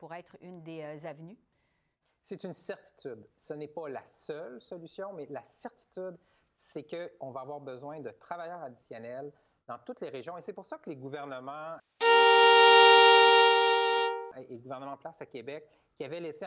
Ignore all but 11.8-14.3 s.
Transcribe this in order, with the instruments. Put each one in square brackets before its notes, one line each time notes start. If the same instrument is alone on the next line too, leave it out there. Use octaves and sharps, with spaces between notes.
[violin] G4 A#4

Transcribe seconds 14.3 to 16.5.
et le gouvernement en place à Québec, qui avaient laissé